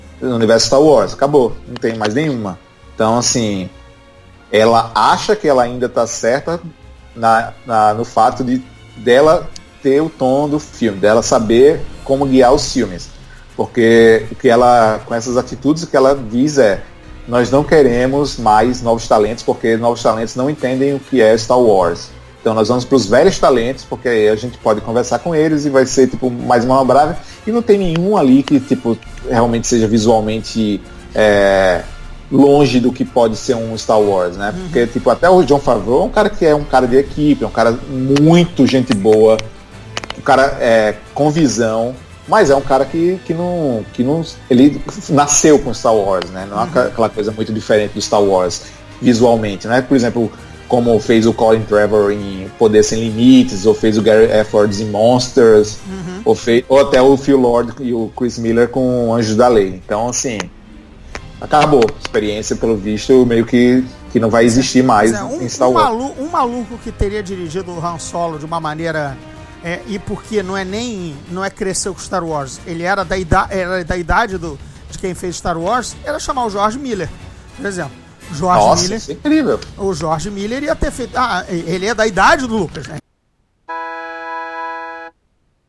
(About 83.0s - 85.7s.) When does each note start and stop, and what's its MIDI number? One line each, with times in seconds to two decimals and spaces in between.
83.69 85.07 64
83.69 85.07 71
83.69 85.07 80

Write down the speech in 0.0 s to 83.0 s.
No universo Star Wars, acabou. Não tem mais nenhuma. Então, assim, ela acha que ela ainda tá certa na, na- no fato de dela ter o tom do filme, dela saber como guiar os filmes. Porque o que ela, com essas atitudes, o que ela diz é nós não queremos mais novos talentos, porque novos talentos não entendem o que é Star Wars. Então nós vamos para os velhos talentos, porque aí a gente pode conversar com eles e vai ser tipo mais manobrável. E não tem nenhum ali que tipo realmente seja visualmente é, longe do que pode ser um Star Wars, né? Porque tipo até o John Favreau é um cara que é um cara de equipe, é um cara muito gente boa, um cara é, com visão, mas é um cara que, que não que não ele nasceu com Star Wars, né? Não é aquela- aquela coisa muito diferente do Star Wars visualmente, né? Por exemplo, como fez o Colin Trevor em Poder Sem Limites, ou fez o Gary Effords em Monsters, ou, fez, ou até o Phil Lord e o Chris Miller com Anjos da Lei. Então, assim, acabou. A experiência, pelo visto, meio que, que não vai existir mais é, um, em Star um Wars. malu- um maluco que teria dirigido o Han Solo de uma maneira. é, e porque não é nem. não é cresceu com Star Wars, ele era da, ida, era da idade do, de quem fez Star Wars, era chamar o George Miller, por exemplo. George Nossa, Miller. isso é incrível. O George Miller ia ter feito. Ah, ele é da idade do Lucas, né?